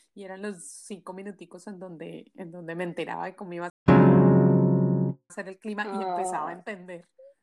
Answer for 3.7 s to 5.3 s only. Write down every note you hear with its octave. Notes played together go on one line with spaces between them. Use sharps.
C#3 F3 F#3 G#3 C4 D4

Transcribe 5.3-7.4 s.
ser el clima y empezaba a entender.